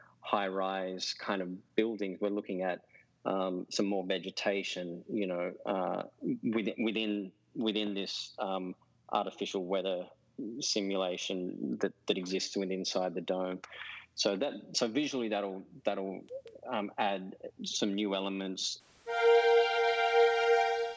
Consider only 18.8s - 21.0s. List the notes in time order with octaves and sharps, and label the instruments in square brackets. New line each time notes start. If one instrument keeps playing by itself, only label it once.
[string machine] A#4 F5 G5